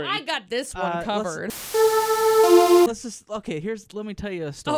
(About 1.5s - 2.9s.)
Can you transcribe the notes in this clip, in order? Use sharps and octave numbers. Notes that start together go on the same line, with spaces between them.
A4
F4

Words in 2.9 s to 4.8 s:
Let's, just okay. Here's let me tell you a story.